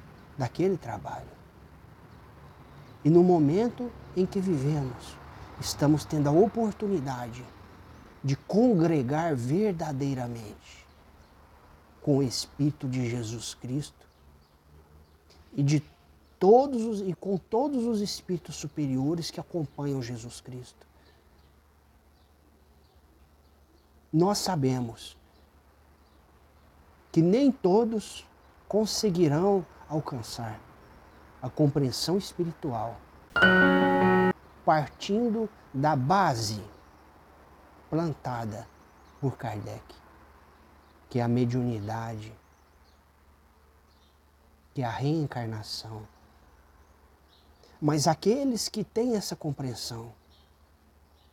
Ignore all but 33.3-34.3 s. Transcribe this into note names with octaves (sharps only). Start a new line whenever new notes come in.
F6
F#3 F#6
C#4
C#4
F#3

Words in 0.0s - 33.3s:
daquele trabalho. E no momento em que vivemos, estamos tendo a oportunidade de congregar verdadeiramente com o Espírito de Jesus Cristo e de todos os, e com todos os espíritos superiores que acompanham Jesus Cristo. Nós sabemos que nem todos conseguirão alcançar a compreensão espiritual,